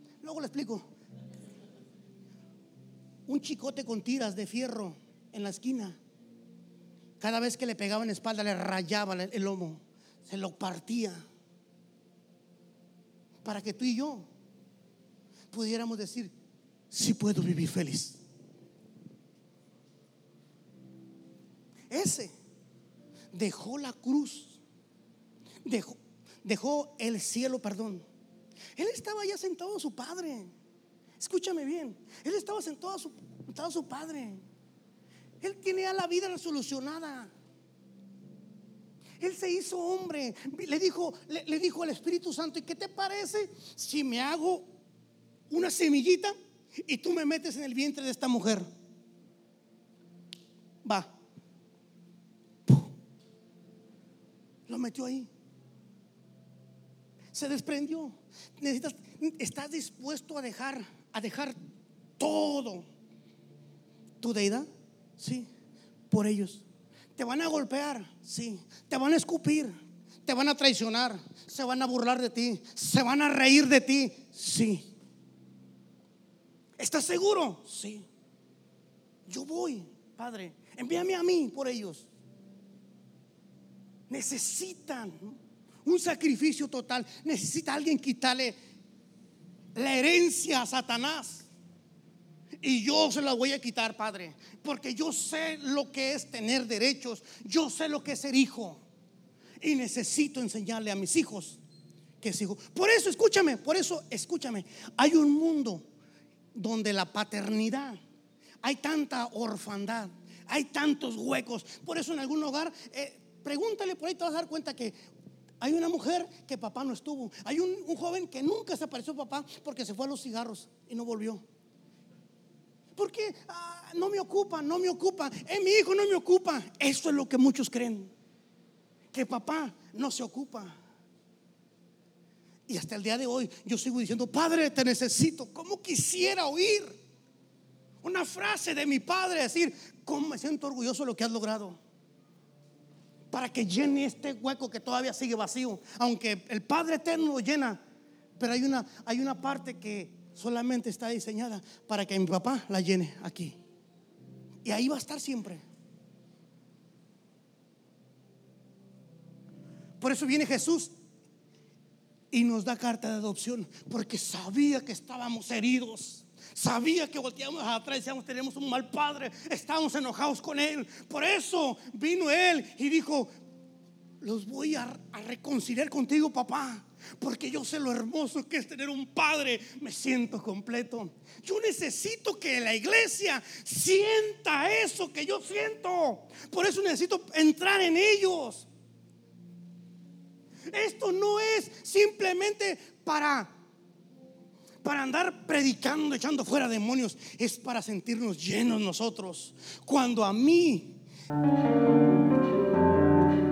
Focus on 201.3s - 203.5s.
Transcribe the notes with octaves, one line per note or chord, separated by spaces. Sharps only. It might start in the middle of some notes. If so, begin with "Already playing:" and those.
Already playing: D3
C#4
A#3
D3
F#3
C4
G3
F2
D3
F#3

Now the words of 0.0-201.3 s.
luego le explico. Un chicote con tiras de fierro en la esquina. Cada vez que le pegaba en espalda le rayaba el lomo, se lo partía. Para que tú y yo pudiéramos decir, si puedo vivir feliz. Ese dejó la cruz, dejó, dejó el cielo, perdón. Él estaba ya sentado a su padre. Escúchame bien, él estaba sentado a su, sentado su padre. Él tenía la vida resolucionada. Él se hizo hombre. Le dijo, le dijo al Espíritu Santo, ¿y qué te parece si me hago una semillita y tú me metes en el vientre de esta mujer. Va. Lo metió ahí. Se desprendió. Necesitas, estás dispuesto a dejar, a dejar todo. ¿Tu deidad? Sí. Por ellos. Te van a golpear, sí. Te van a escupir, te van a traicionar, se van a burlar de ti, se van a reír de ti, sí. ¿Estás seguro? Sí. Yo voy, Padre. Envíame a mí por ellos. Necesitan un sacrificio total. Necesita alguien quitarle la herencia a Satanás. Y yo se la voy a quitar, Padre. Porque yo sé lo que es tener derechos. Yo sé lo que es ser hijo. Y necesito enseñarle a mis hijos que es hijo. Por eso, escúchame, por eso, escúchame. Hay un mundo donde la paternidad, hay tanta orfandad, hay tantos huecos. Por eso en algún hogar, eh, pregúntale por ahí, te vas a dar cuenta que hay una mujer que papá no estuvo. Hay un, joven que nunca se apareció papá porque se fue a los cigarros y no volvió. Porque ah, no me ocupa, no me ocupa. Es mi hijo, no me ocupa. Eso es lo que muchos creen. Que papá no se ocupa. Y hasta el día de hoy yo sigo diciendo, Padre, te necesito. ¿Cómo quisiera oír una frase de mi Padre? Decir, ¿cómo me siento orgulloso de lo que has logrado? Para que llene este hueco que todavía sigue vacío. Aunque el Padre eterno lo llena. Pero hay una, hay una parte que solamente está diseñada para que mi papá la llene aquí. Y ahí va a estar siempre. Por eso viene Jesús y nos da carta de adopción porque sabía que estábamos heridos. Sabía que volteamos atrás y decíamos, tenemos un mal padre, estábamos enojados con él. Por eso vino él y dijo, los voy a, a, reconciliar contigo, papá. Porque yo sé lo hermoso que es tener un padre. Me siento completo. Yo necesito que la iglesia sienta eso que yo siento. Por eso necesito entrar en ellos. Esto no es simplemente para para andar predicando, echando fuera demonios, es para sentirnos llenos nosotros. Cuando a mí